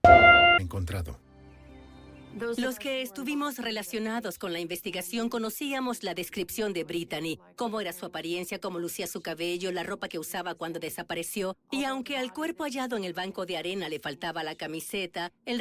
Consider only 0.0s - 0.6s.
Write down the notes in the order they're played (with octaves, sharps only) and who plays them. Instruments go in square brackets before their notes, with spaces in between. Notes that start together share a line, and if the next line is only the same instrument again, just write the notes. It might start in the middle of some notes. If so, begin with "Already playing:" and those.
[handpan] F5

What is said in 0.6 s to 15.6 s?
encontrado. Los que estuvimos relacionados con la investigación conocíamos la descripción de Brittany, cómo era su apariencia, cómo lucía su cabello, la ropa que usaba cuando desapareció, y aunque al cuerpo hallado en el banco de arena le faltaba la camiseta, el